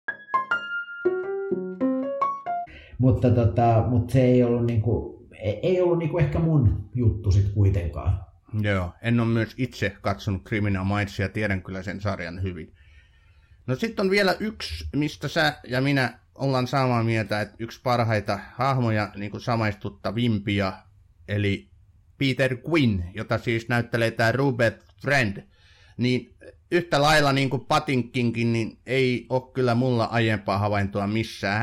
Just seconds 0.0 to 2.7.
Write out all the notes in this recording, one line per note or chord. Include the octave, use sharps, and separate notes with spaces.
G#6
C6
F6
F#4
G4
F#3
C4
C#5
C#6
F5